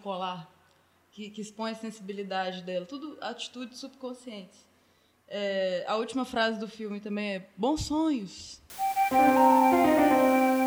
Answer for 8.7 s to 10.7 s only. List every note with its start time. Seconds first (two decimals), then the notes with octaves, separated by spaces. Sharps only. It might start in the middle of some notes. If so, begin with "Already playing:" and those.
8.79 G5
8.95 G5
9.11 C4 G5
9.19 D4
9.27 C4
9.36 A#5
9.51 A5
9.61 G5
9.72 F4 F5
9.84 D#4 D#5
9.97 D4 G5
10.11 C4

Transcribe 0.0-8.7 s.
colar, que, que expõe a sensibilidade dela. Tudo atitudes subconscientes. É, a última frase do filme também é bons sonhos.